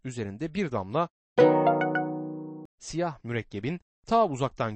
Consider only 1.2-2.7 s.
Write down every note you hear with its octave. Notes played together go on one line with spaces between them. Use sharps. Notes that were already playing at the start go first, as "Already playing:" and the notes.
D#3 F#3 B3 B4
F5
F#5
F#5